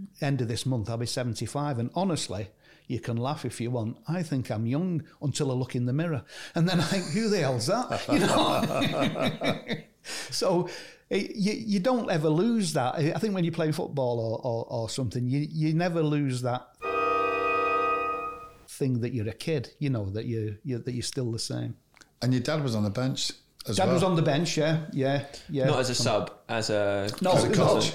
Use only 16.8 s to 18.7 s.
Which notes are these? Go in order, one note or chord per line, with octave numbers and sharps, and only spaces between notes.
G2 E3 G4 A#4 D#6